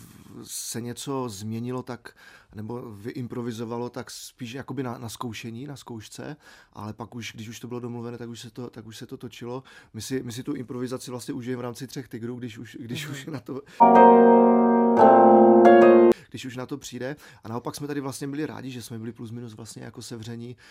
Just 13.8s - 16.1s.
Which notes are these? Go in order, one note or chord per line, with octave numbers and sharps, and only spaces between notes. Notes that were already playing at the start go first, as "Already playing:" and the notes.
Already playing: C3 F#3 A#3 A#4
C5 D#5
A#2 A3 C4
C#5 F5
C5 D#5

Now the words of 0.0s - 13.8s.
se něco změnilo, tak nebo vyimprovizovalo, tak spíš jakoby na, na zkoušení, na zkoušce, ale pak už, když už to bylo domluvené, tak už se to, tak už se to točilo. My si, my si tu improvizaci vlastně užijeme v rámci třech tigrů, když už, když, mm-hmm. už na to,